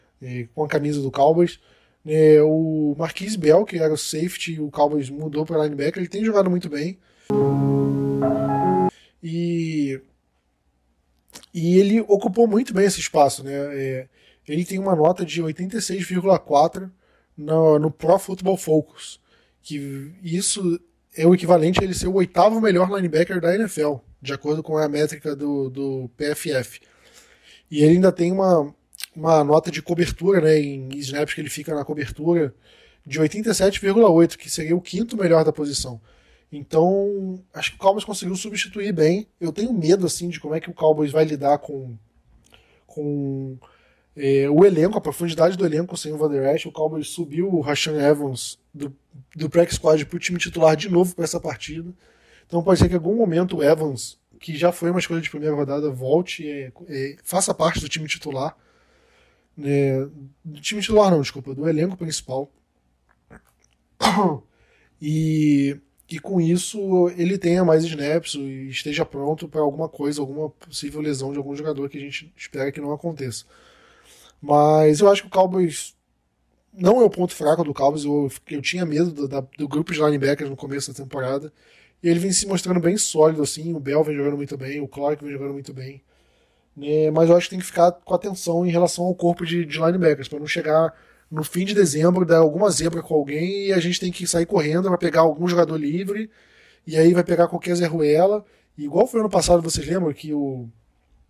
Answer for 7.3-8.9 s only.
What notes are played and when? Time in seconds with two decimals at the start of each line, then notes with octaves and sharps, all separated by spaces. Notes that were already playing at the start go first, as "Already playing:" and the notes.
Already playing: C#3 G#3
7.41 C#3
7.82 G#3
8.22 C#3 E5
8.48 G#5
8.63 F#3